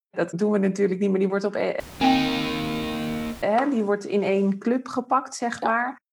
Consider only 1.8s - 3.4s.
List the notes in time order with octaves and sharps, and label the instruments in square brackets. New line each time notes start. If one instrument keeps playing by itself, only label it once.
[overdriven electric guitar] A#3 D#4 [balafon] C4 G5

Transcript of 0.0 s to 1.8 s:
Dat doen we natuurlijk niet, maar die wordt, op,